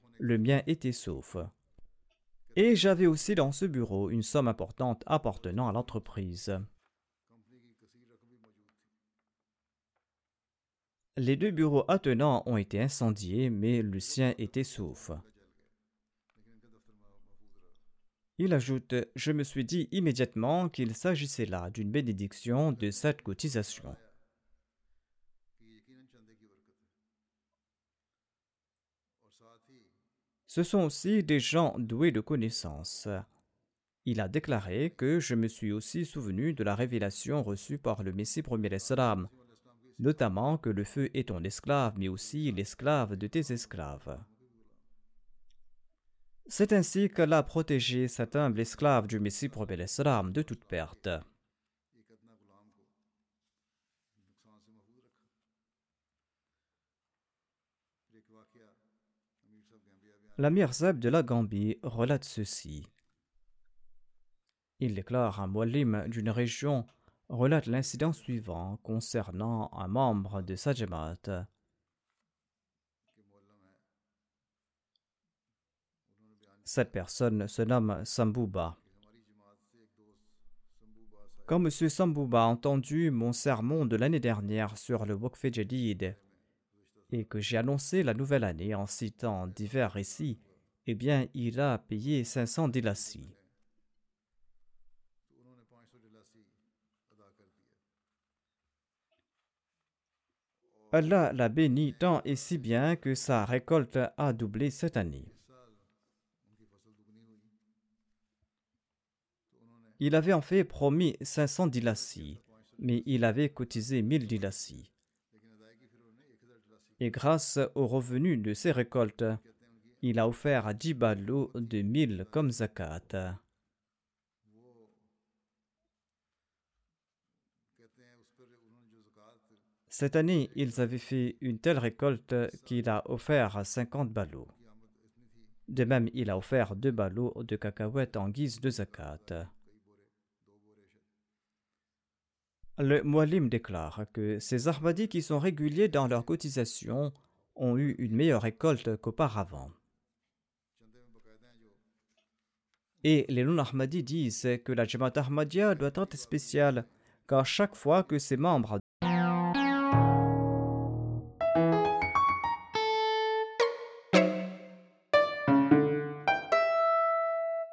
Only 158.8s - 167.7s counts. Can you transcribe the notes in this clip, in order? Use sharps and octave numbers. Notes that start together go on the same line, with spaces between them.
F3 B3 A#5
C#4 G#5
D#1 A#2 G#4
E5
E3
G#4
G#5
C#7
C#6
C#7
A#5
A4
A#4 C#5 C6
F#3 D#4 C5 C#5 E5
D5
C#3
D3
G5
E5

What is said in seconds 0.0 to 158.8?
le mien était sauf. Et j'avais aussi dans ce bureau une somme importante appartenant à l'entreprise. Les deux bureaux attenants ont été incendiés, mais le sien était sauf. Il ajoute Je me suis dit immédiatement qu'il s'agissait là d'une bénédiction de cette cotisation. Ce sont aussi des gens doués de connaissances. Il a déclaré que je me suis aussi souvenu de la révélation reçue par le Messie premier Islam, notamment que le feu est ton esclave, mais aussi l'esclave de tes esclaves. C'est ainsi qu'Allah a protégé cet humble esclave du Messie premier Islam de toute perte. La Mirzab de la Gambie relate ceci. Il déclare un Moualim d'une région relate l'incident suivant concernant un membre de sa Cette personne se nomme Sambouba. Quand M. Sambouba a entendu mon sermon de l'année dernière sur le Bokfejadid, et que j'ai annoncé la nouvelle année en citant divers récits, eh bien, il a payé 500 délassis. Allah l'a béni tant et si bien que sa récolte a doublé cette année. Il avait en fait promis 500 dilassis, mais il avait cotisé 1000 dilassis et grâce aux revenus de ses récoltes, il a offert à Djibalo de mille comme zakat. Cette année, ils avaient fait une telle récolte qu'il a offert 50 ballots. De même, il a offert deux ballots de cacahuètes en guise de zakat. Le Moalim déclare que ces Ahmadis qui sont réguliers dans leurs cotisations ont eu une meilleure récolte qu'auparavant. Et les non-Ahmadis disent que la Jamaat Ahmadiyya doit être spéciale, car chaque fois que ses membres